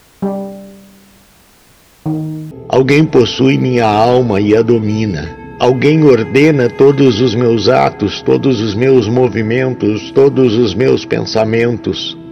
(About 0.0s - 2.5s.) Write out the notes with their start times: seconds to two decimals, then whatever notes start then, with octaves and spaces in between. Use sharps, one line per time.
0.22 G3
2.06 D#3